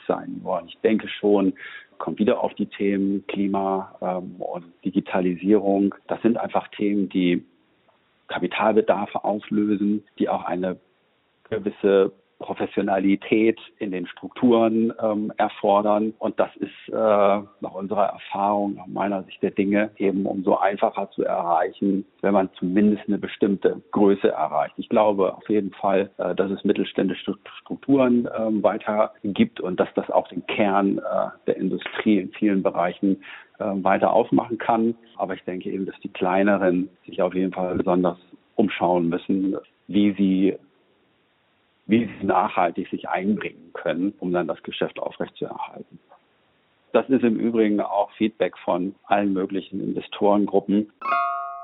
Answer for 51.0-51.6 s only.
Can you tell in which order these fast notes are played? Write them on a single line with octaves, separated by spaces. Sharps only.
E6 C#6 D#6 F5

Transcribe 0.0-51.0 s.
sein wollen. Ich denke schon, kommt wieder auf die Themen Klima ähm, und Digitalisierung. Das sind einfach Themen, die Kapitalbedarfe auslösen, die auch eine gewisse Professionalität in den Strukturen ähm, erfordern. Und das ist äh, nach unserer Erfahrung, nach meiner Sicht der Dinge, eben umso einfacher zu erreichen, wenn man zumindest eine bestimmte Größe erreicht. Ich glaube auf jeden Fall, äh, dass es mittelständische Strukturen äh, weiter gibt und dass das auch den Kern äh, der Industrie in vielen Bereichen äh, weiter aufmachen kann. Aber ich denke eben, dass die kleineren sich auf jeden Fall besonders umschauen müssen, wie sie wie sie nachhaltig sich einbringen können, um dann das Geschäft aufrechtzuerhalten. Das ist im Übrigen auch Feedback von allen möglichen Investorengruppen,